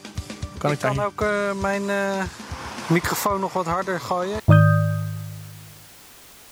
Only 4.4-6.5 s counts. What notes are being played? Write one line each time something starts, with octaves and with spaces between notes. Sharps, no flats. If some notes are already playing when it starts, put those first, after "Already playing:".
G#2 D#3 D5 D#6 G6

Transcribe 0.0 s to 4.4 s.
Kan ik, ik daar kan ook eh, mijn eh, microfoon nog wat harder gooien.